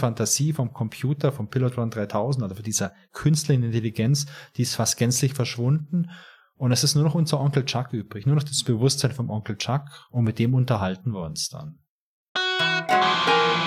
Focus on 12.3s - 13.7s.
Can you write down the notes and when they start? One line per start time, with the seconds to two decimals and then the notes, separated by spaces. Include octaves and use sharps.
12.36 F#4
12.59 E3
12.89 F#3 G#3 F#5
13.02 E3 F3
13.27 A#4 G5 G#5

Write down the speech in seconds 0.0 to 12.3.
Fantasie vom Computer, vom Pilotron 3000, also von dieser künstlichen Intelligenz, die ist fast gänzlich verschwunden. Und es ist nur noch unser Onkel Chuck übrig, nur noch das Bewusstsein vom Onkel Chuck und mit dem unterhalten wir uns dann.